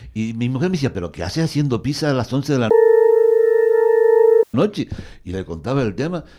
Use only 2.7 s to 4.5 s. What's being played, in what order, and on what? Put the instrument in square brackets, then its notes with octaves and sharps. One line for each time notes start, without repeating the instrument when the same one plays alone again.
[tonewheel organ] A4 A#4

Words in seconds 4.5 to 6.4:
noche? Y le contaba el tema.